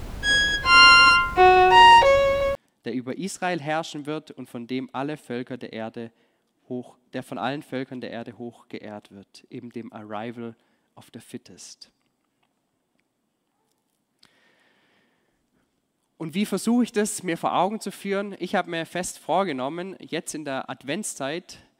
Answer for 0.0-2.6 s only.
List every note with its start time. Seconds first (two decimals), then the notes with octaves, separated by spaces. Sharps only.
0.24 G#6
0.65 C6 F6
1.37 F#4
1.72 A#5
2.04 C#5